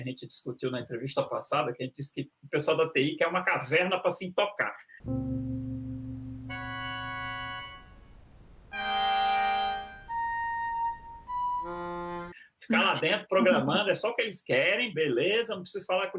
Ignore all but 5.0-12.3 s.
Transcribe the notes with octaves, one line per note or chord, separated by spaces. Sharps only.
C#2 A#2 C4
C#5 F#5 B5
G#3 A#3 G5
A#5
B5
F3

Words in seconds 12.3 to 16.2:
Ficar lá dentro programando é só o que eles querem, beleza, não precisa falar com